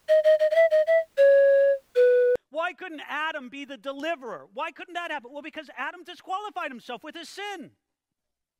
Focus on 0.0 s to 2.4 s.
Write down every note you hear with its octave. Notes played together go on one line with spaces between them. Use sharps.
D#5
D#5
D#5
D#5
E5
D#5
E5
C#5
B4